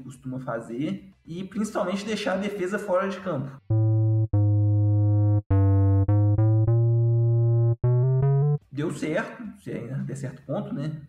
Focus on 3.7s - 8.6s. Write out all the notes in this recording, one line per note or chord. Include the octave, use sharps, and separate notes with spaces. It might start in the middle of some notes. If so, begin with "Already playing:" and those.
Already playing: A2
G#2
G2
G#2
A2
A#2
B2
C3
C#3
D3